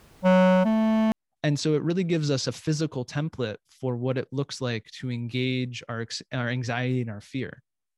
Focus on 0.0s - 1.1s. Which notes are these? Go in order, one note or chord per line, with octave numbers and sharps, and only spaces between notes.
F#3
A3